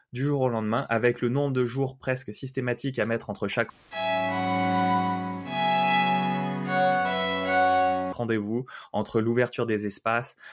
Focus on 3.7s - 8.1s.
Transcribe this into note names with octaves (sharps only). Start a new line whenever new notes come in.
G#2 F#3 C#4 E5 G#5
F#5 B5
C#3 F#3 B3 E5 G#5
C#5 F#5
F#2 F#3 C#4 B4 E5
C#5 F#5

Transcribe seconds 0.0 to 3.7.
du jour au lendemain avec le nombre de jours presque systématiques à mettre entre chaque